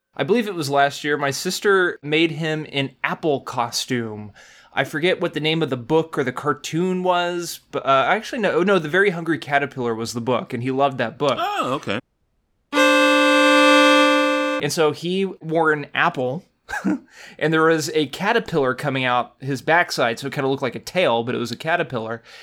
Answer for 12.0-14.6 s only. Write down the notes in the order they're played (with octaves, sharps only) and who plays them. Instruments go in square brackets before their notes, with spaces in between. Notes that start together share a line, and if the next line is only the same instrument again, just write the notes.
[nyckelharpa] D4 C5